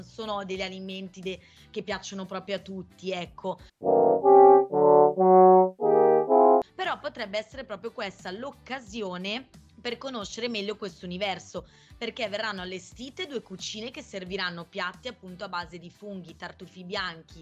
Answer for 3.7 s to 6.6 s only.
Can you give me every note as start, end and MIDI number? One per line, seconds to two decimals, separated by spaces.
3.84 4.14 42
3.84 4.14 45
3.84 4.14 51
3.84 4.14 52
3.84 4.14 58
4.24 4.58 48
4.24 4.58 61
4.24 4.58 67
4.73 5.06 50
4.73 5.06 54
5.18 5.62 54
5.82 6.20 51
5.82 6.20 58
5.82 6.20 67
5.82 6.20 68
6.29 6.57 60
6.29 6.57 64
6.29 6.57 65
6.29 6.57 68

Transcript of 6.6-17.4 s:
Però potrebbe essere proprio questa l'occasione per conoscere meglio questo universo, perché verranno allestite due cucine che serviranno piatti appunto a base di funghi, tartufi bianchi,